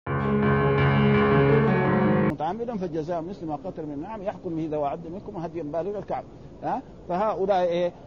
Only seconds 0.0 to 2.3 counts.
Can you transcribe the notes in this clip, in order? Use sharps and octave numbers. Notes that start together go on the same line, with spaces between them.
C#2
G#3
C#2
C#3
C#2
G#3
C#2
C#3
A3
F#3
G#2
D#3